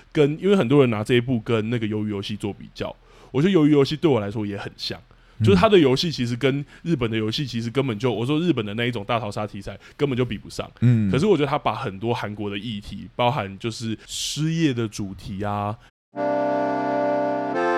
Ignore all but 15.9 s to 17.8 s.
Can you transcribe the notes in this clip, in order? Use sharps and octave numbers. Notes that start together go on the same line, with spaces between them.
C3 G3 A#3 D4
F3 C4 F4 A4 C5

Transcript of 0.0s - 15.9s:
跟因为很多人拿这一部跟那个鱿鱼游戏做比较，我觉得鱿鱼游戏对我来说也很像。就是他的游戏其实跟日本的游戏其实根本就，我说日本的那一种大逃杀题材根本就比不上。嗯，可是我觉得他把很多韩国的议题，包含就是失业的主题啊。